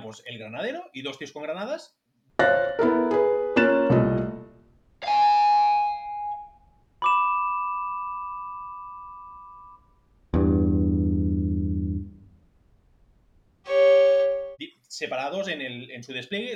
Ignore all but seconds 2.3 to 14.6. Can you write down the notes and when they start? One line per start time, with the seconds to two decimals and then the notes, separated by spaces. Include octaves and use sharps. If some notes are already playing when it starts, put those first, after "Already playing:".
2.39 C5 C#5 F5 F#6 A6 A#6
2.79 B3 E4 A4 A#4
3.11 G#4 B4
3.56 A#3 C#4 F4 F#6 A6 E7
3.89 C2 A#2 A3 D#5
5.04 F5 G#5
7.02 B5 D6 E7
10.34 E2 G2
13.66 G4 C#5